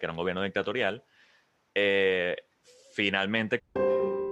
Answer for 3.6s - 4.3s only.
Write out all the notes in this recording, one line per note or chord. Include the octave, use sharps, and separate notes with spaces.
G3 C5
G3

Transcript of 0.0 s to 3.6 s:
que era un gobierno dictatorial. Eh, finalmente